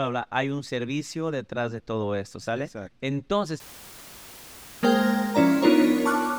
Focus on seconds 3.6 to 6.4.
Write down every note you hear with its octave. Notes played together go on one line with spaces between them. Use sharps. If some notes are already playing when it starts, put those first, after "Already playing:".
G#3 A#3 A#4 C5 G5 A#6
F3 C#4 E4 D5 A#5
B3 D4 D#4 F4 A#4 C#5
A5 C#6 D6 F6 F#6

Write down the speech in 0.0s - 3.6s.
bla, bla. Hay un servicio detrás de todo esto, ¿sale? Exacto. Entonces,